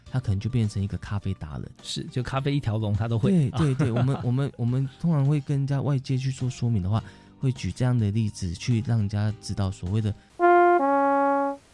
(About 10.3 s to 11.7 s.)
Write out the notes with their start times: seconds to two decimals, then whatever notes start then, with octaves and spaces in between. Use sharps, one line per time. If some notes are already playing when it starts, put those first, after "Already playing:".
10.41 F4
10.80 C#4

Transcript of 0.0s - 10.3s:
他可能就变成一个咖啡达人，是就咖啡一条龙，他都会。对对 对，我们我们我们通常会跟人家外界去做说明的话，会举这样的例子去让人家知道所谓的